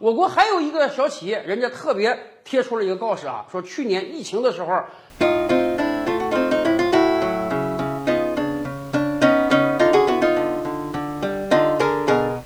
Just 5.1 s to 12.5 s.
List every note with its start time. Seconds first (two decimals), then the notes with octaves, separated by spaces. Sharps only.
5.21 A2 D#4 F4
5.49 C4 D#4 F4
5.78 A2 D4 E4
6.06 A3 F4
6.20 F#4
6.31 C4 D#4 F4
6.51 D#4
6.65 A2 E4
6.79 F4
6.92 A2 E4 F#4
7.22 F#3
7.51 C#3
7.79 C#3
8.07 B3 D#4 F4
8.37 C#3 D4
8.65 C#3
8.93 C#3 D4
9.21 B3 C#4 D#4
9.50 C#3 C#4 D#4
9.79 D3 D#4 F4
9.93 F#4 G#4
10.07 B3 E4 F#4
10.22 D#4 F4
10.36 D3
10.65 D3
10.94 D3
11.23 G3
11.51 D3 D#4 F4
11.79 D3 G#4 A#4
12.08 B2 G#4 A#4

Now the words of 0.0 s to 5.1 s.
我国还有一个小企业，人家特别贴出了一个告示啊，说去年疫情的时候。